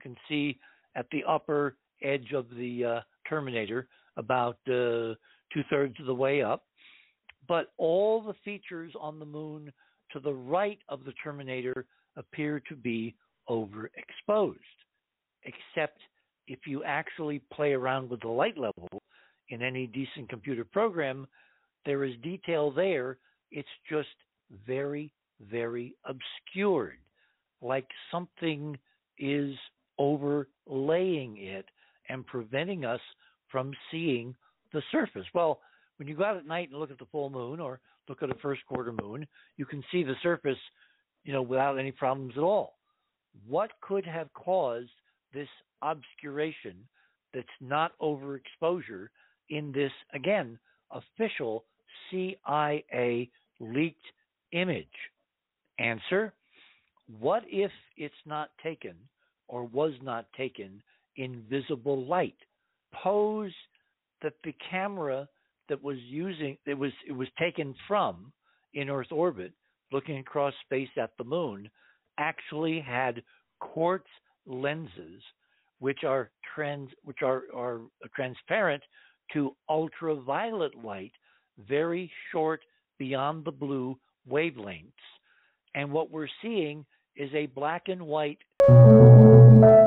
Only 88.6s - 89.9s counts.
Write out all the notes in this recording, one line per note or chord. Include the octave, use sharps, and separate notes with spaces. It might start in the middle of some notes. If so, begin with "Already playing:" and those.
Already playing: C#5
B2
A3
B2
A3
B2
A3
E5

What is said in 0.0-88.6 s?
can see at the upper edge of the uh, terminator, about uh, two-thirds of the way up. But all the features on the moon to the right of the terminator appear to be overexposed, except if you actually play around with the light level in any decent computer program, there is detail there. It's just very, very obscured, like something is overlaying it and preventing us from seeing the surface. Well, when you go out at night and look at the full moon or look at a first quarter moon, you can see the surface, you know, without any problems at all. What could have caused this obscuration that's not overexposure in this, again, official CIA leaked image? Answer, what if it's not taken or was not taken in visible light? Pose that the camera that was using it was it was taken from in Earth orbit, looking across space at the moon, actually had quartz lenses which are trans which are, are transparent to ultraviolet light, very short beyond the blue wavelengths. And what we're seeing is a black and white